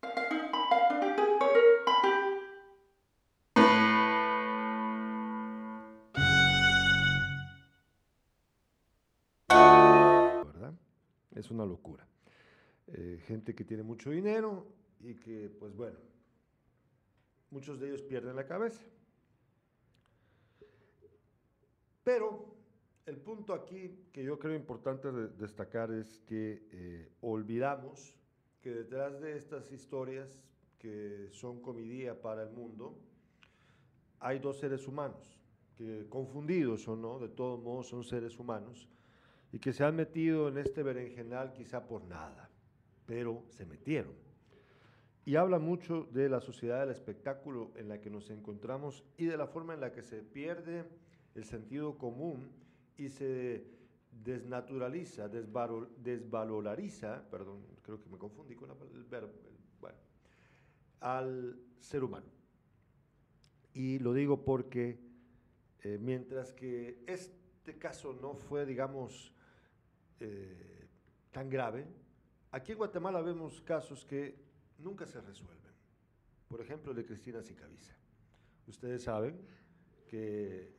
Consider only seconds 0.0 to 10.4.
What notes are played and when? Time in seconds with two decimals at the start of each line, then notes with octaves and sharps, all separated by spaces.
0.03 F5
0.17 F5
0.31 D#4
0.53 B5
0.71 F5
0.90 D4
1.02 G4
1.18 G#4
1.41 C#5
1.55 A#4
1.87 B5
2.03 G4
3.56 A2 B4
6.17 F#1 C#3 F#5
9.50 D2 A3 F4 D#5 F#5